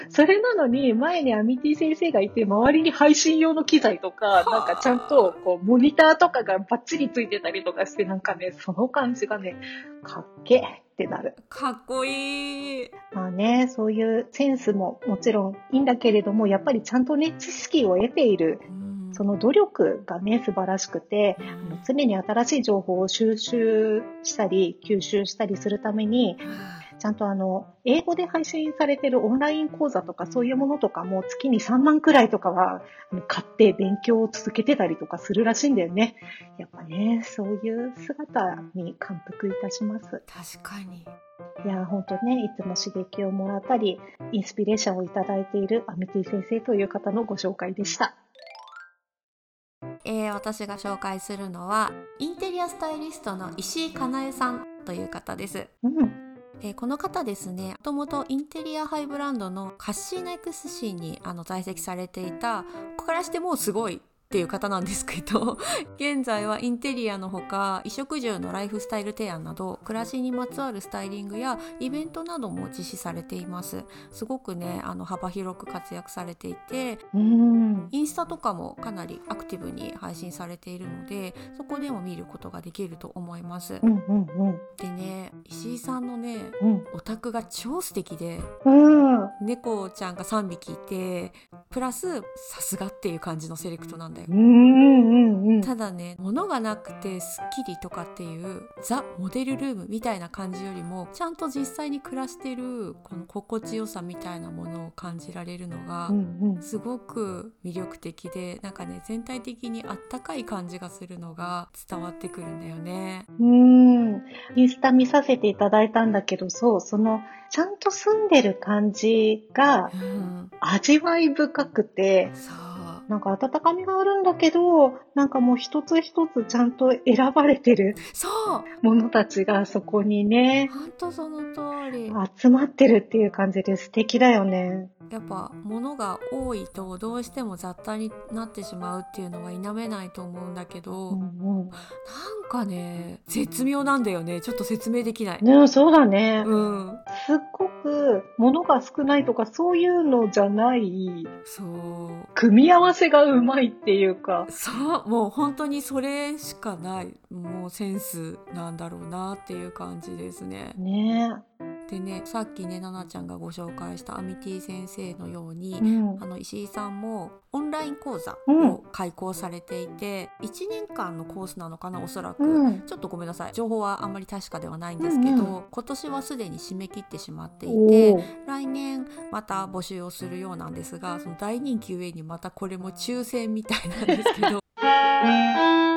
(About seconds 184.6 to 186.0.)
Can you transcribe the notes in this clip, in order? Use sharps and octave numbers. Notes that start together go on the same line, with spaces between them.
C#4 A#4
A#3 G5
E4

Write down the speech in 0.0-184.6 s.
それなのに、前にアミティ先生がいて、周りに配信用の機材とか、なんかちゃんと、こう、モニターとかがバッチリついてたりとかして、なんかね、その感じがね、かっけえってなる。かっこいい。まあね、そういうセンスももちろんいいんだけれども、やっぱりちゃんとね、知識を得ている、うんその努力がね、素晴らしくて、あの常に新しい情報を収集したり、吸収したりするために、ちゃんとあの、英語で配信されてるオンライン講座とかそういうものとかも月に3万くらいとかは 買って勉強を続けてたりとかするらしいんだよね。やっぱね、そういう姿に感服いたします。確かに。いや、本当ね、いつも刺激をもらったり、インスピレーションをいただいているアミティ先生という方のご紹介でした。えー私が紹介するのは、インテリアスタイリストの石井かなえさんという方です。うん。えーこの方ですね、もともとインテリアハイブランドのカッシーナエクスシーにあの在籍されていた、ここからしてもうすごいっていう方なんですけど、現在はインテリアのほか、衣食住のライフスタイル提案など、暮らしにまつわるスタイリングやイベントなども実施されています。すごくね、あの幅広く活躍されていて、うん。インスタとかもかなりアクティブに配信されているので、そこでも見ることができると思いますう。んうんうん。でね、石井さんのね、うん。オタクが超素敵で、うん。猫ちゃんが3匹いて、プラスさすがっていう感じのセレクトなんだよう。んうんうん。ただね、物がなくてスッキリとかっていうザ・モデルルームみたいな感じよりも、ちゃんと実際に暮らしてるこの心地よさみたいなものを感じられるのが。すごく魅力的でなんかね全体的にあったかい感じがするのが伝わってくるんだよね。うん。インスタ見させていただいたんだけど、そう、その、ちゃんと住んでる感じがうん、味わい深くて、そうなんか温かみがあるんだけど、なんかもう一つ一つちゃんと選ばれてるそうものたちがそこにね、ほんとその通り集まってるっていう感じで素敵だよね。やっぱ物が多いとどうしても雑多になってしまうっていうのは否めないと思うんだけど、うんうん。なんかね絶妙なんだよねちょっと説明できない。ねそうだね。うんすっごく物が少ないとかそういうのじゃない、そう組み合わせがうまいっていうか。そうもう本当にそれしかないもうセンスなんだろうなっていう感じですね。ねでねさっきねななちゃんがご紹介したアミティ先生のように、うん。あ。の石井さんもオンライン講座うん。を開講されていて、1年間のコースなのかなおそらく、うん。ちょっとごめんなさい。情報はあんまり確かではないんですけど、うん。今年はすでに締め切ってしまっていおてー。来年また募集をするようなんですがその大人気上にまたこれも抽選みたいなんですけど。